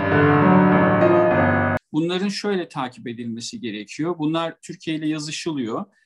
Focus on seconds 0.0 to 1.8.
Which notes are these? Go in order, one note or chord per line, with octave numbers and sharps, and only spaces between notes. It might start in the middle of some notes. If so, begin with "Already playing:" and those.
Already playing: A1 G2
D3
F#3
A1
F3 D#5
G1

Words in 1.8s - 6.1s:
Bunların şöyle takip edilmesi gerekiyor. Bunlar Türkiye ile yazışılıyor.